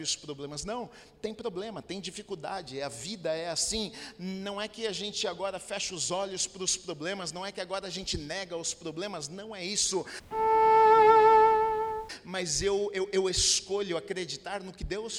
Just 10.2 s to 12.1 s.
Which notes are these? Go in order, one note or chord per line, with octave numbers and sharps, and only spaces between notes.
A4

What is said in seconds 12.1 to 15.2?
Mas eu, eu, eu escolho acreditar no que Deus